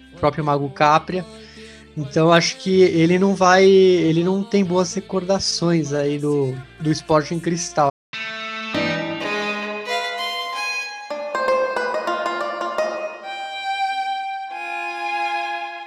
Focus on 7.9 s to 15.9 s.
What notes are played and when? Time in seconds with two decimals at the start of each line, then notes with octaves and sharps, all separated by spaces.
8.14 A3
8.74 E3 G3 D4 D#4
9.20 G#3
9.86 B4 F5
10.18 C6
10.54 G#5
11.10 D4
11.35 C5
11.48 C5
11.76 B4
11.94 D#5
12.07 F4
12.26 F4
12.41 D5
12.61 F4
12.78 D#5
13.25 G5
14.52 F4 G#5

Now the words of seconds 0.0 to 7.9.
próprio Mago Capria. Então acho que ele não vai, ele não tem boas recordações aí do, do esporte em cristal.